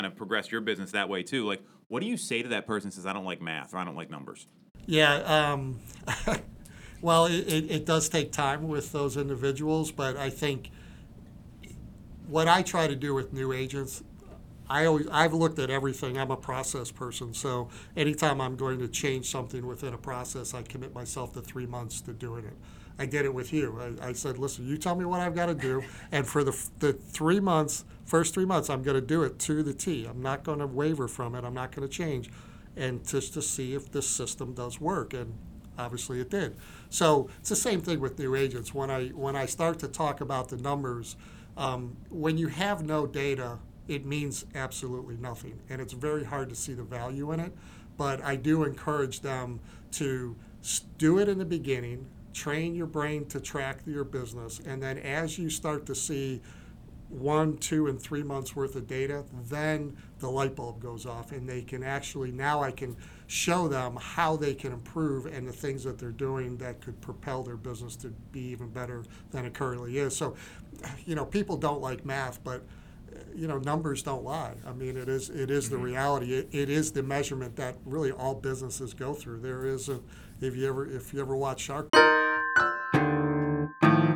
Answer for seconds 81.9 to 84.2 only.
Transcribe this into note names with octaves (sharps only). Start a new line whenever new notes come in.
D#4 A#4 C6 G6 A6
E6 F#6
D#2 D3 D#3
A2 D#3 F3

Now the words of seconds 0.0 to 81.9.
of progressed your business that way too. Like, what do you say to that person says, I don't like math or I don't like numbers? Yeah. Um, well, it, it, it does take time with those individuals, but I think what I try to do with new agents, I always I've looked at everything. I'm a process person, so anytime I'm going to change something within a process, I commit myself to three months to doing it. I did it with you. I, I said, listen, you tell me what I've got to do, and for the the three months, first three months, I'm going to do it to the T. I'm not going to waver from it. I'm not going to change, and just to see if this system does work. And obviously it did. So it's the same thing with new agents. When I when I start to talk about the numbers, um, when you have no data, it means absolutely nothing, and it's very hard to see the value in it. But I do encourage them to do it in the beginning, train your brain to track your business, and then as you start to see one, two, and three months worth of data, then the light bulb goes off, and they can actually now I can show them how they can improve and the things that they're doing that could propel their business to be even better than it currently is. So, you know, people don't like math, but you know, numbers don't lie. I mean, it is it is the mm-hmm. reality. It, it is the measurement that really all businesses go through. There is a if you ever if you ever watch Shark